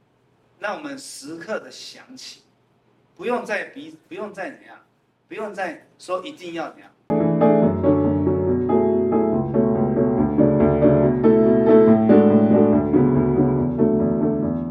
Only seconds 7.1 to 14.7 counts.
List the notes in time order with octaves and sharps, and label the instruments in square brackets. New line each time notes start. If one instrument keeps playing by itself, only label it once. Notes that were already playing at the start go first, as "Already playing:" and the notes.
Already playing: [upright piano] E3 A3 D4 G#4
E3
A3 D4 G#4
F#2
D3 F#3 C#4
F#2
D3 F#3 C#4
B2
F#3 A3 E4 G#4
B2
F#3 A3 E4 G#4
C#2
B2 A3 C#4
C#2
B2 A3 C#4
D2
C#3 F#3 A3 D4
D2
C#3 F#3 A3 D4
B2
A3 E4 A4
B2
A3 E4 A4
A2
G#3 D4 F#4 A4
A2
G#3 D4 F#4 A4
D2
C#3 F#3 B3
D2
C#3 F#3 B3
E2
D3 F#3 A3
E2
D3 F#3 A3
E2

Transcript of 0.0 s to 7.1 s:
让我们时刻的想起，不用再彼，不用再怎样，不用再说一定要怎样，